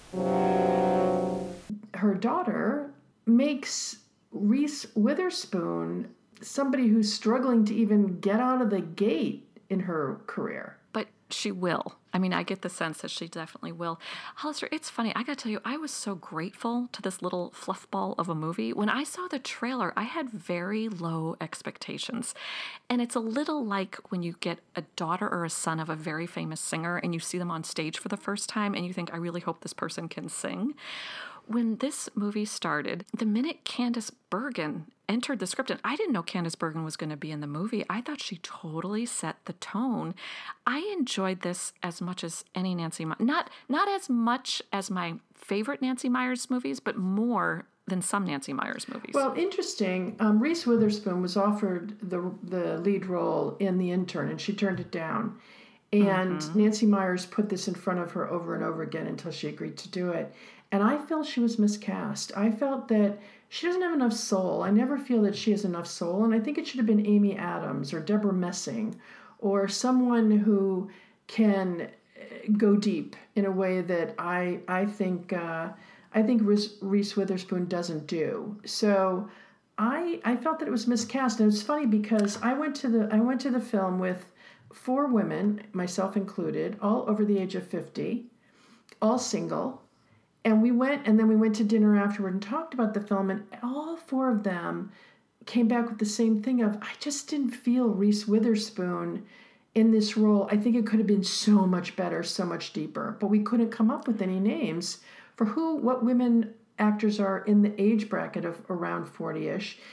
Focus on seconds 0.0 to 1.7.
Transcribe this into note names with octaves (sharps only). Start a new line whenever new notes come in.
G2 C3 F3 F#3